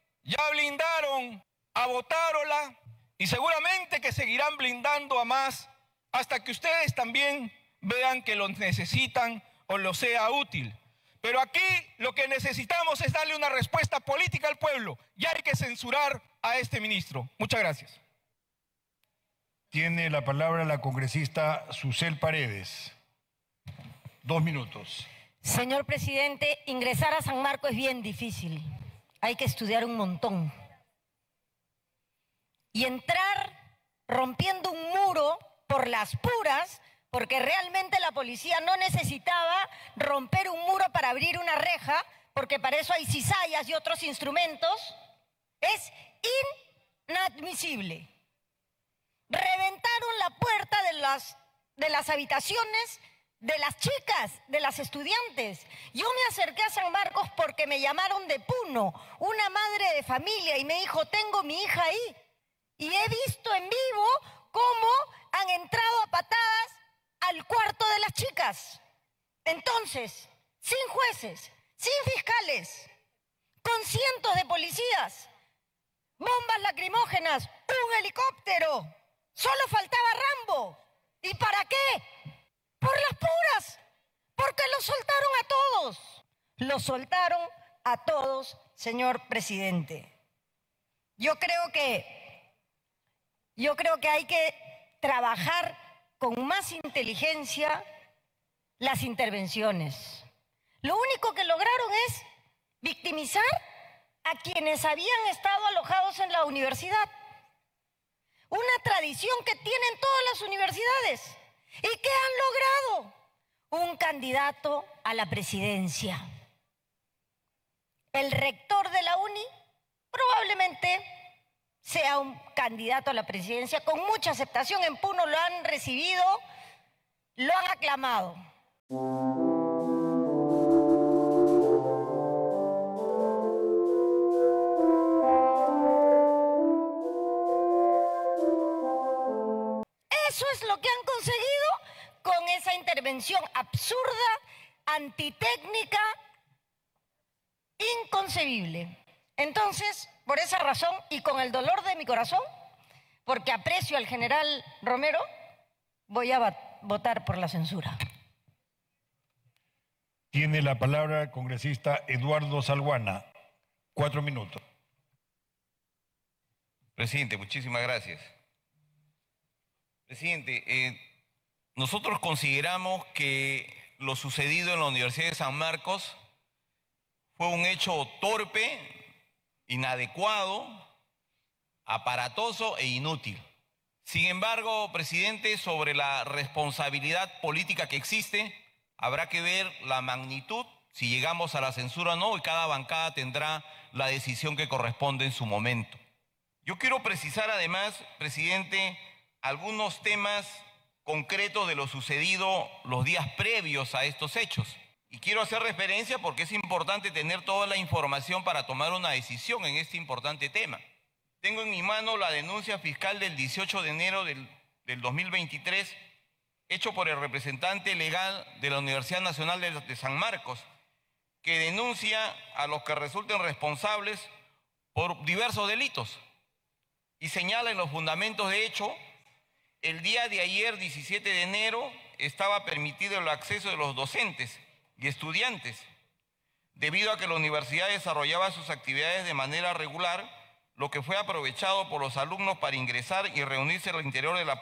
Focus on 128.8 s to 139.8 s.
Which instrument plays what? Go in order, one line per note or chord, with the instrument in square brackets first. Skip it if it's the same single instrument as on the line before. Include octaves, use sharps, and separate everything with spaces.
[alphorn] C3 [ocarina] C4
[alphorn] E3
[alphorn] E3 [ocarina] C4
[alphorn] D3 [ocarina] E4
[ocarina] E4
E4
E4
F4
E4
F4
F4
F4
[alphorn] C3 [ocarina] A4
[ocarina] C5
[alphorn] D3
[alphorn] G3 [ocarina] D5
[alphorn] A3 [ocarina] D5
[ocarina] B4
C5
[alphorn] F4 [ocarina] A4
[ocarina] B4
B4
[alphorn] E4 [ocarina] C5
[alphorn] C4
[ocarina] D5
[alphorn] D4 [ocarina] C5
[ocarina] D5
B4
C5
D5
[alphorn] E4
[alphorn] F4 [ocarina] B4
[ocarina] C5
D5
C5
[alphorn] E4 [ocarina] D5
[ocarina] C5
[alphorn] C4
A3